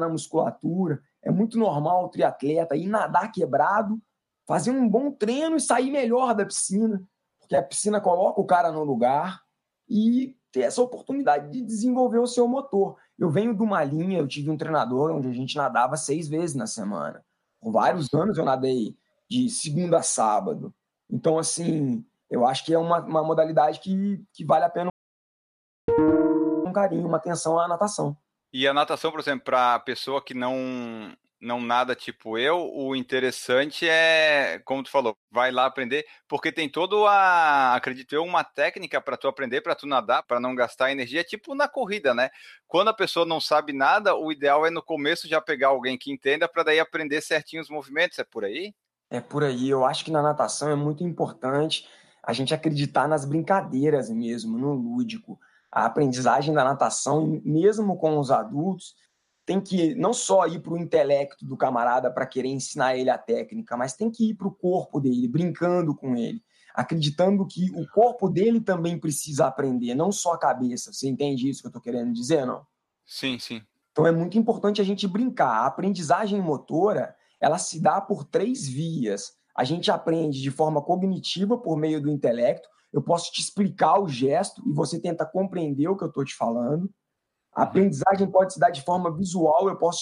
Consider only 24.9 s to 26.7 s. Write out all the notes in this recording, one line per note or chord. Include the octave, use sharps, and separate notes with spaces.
A#4
D#4
E4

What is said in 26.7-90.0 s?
um carinho, uma atenção à natação. E a natação, por exemplo, para a pessoa que não não nada tipo eu, o interessante é, como tu falou, vai lá aprender, porque tem todo a, acredito eu, uma técnica para tu aprender, para tu nadar, para não gastar energia, tipo na corrida, né? Quando a pessoa não sabe nada, o ideal é no começo já pegar alguém que entenda para daí aprender certinho os movimentos, é por aí? É por aí, eu acho que na natação é muito importante a gente acreditar nas brincadeiras mesmo, no lúdico. A aprendizagem da natação, mesmo com os adultos, tem que não só ir para o intelecto do camarada para querer ensinar ele a técnica, mas tem que ir para o corpo dele, brincando com ele, acreditando que o corpo dele também precisa aprender, não só a cabeça. Você entende isso que eu estou querendo dizer, não? Sim, sim. Então é muito importante a gente brincar. A aprendizagem motora, ela se dá por três vias. A gente aprende de forma cognitiva por meio do intelecto. Eu posso te explicar o gesto e você tenta compreender o que eu estou te falando. A aprendizagem pode se dar de forma visual, eu posso